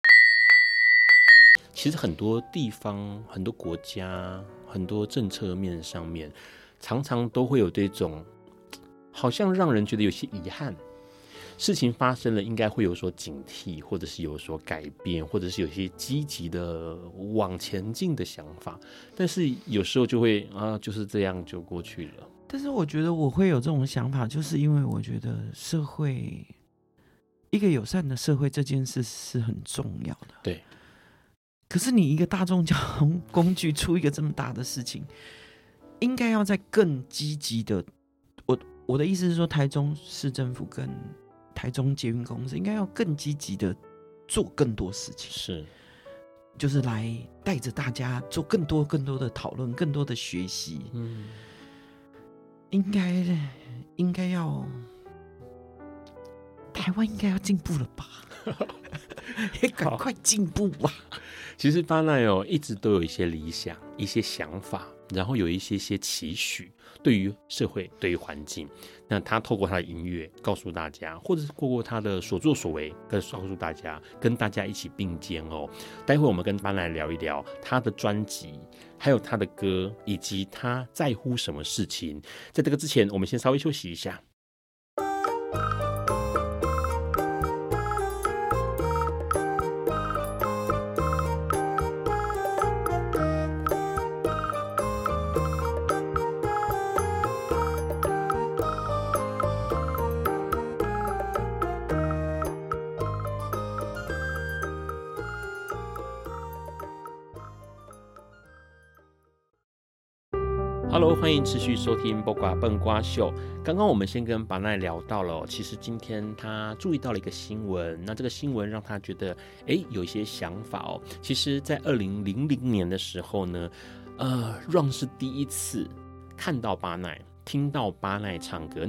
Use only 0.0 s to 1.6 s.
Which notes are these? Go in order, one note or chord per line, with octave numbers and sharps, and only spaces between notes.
A#6
B6
B6
B6
A#6